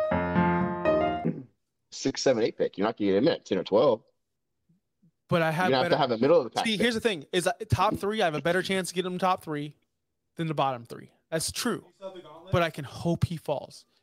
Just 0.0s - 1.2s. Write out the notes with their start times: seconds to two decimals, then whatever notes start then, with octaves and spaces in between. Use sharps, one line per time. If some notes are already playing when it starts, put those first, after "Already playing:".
Already playing: D#5
0.11 F2
0.35 F3
0.61 F3
0.85 D#2 D#5
1.01 F5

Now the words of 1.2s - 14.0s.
six, seven, eight pick. You're not gonna get him at ten or twelve. But I have gonna have to have a middle of the pack. See, pick. here's the thing: is that top three, I have a better chance to get him top three than the bottom three. That's true. But I can hope he falls.